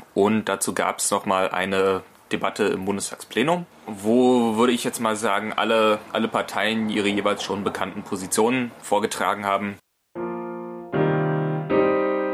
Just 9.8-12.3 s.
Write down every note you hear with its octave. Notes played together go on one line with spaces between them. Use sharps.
F3 A#3 F4
C3 D#3 G3 A#3 F4
G3 C4 D#4 G4